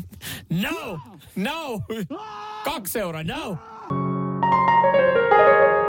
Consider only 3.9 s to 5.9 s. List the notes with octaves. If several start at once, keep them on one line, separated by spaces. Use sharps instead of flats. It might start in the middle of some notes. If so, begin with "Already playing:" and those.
Already playing: F#2 C#3 C#6
A#5
C6
A#5
C#5
C#5
C5
A#4
G#4
D#5
C#5
C#5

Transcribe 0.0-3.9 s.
no! No! Kaksi euroa, no!